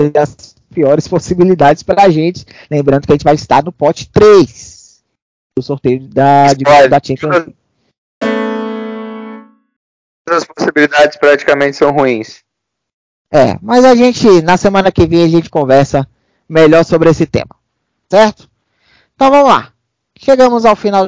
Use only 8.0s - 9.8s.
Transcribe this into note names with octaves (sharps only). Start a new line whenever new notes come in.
A3 B3 C#4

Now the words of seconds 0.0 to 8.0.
e as piores possibilidades para a gente. Lembrando que a gente vai estar no pote 3 do sorteio da, de, da Champions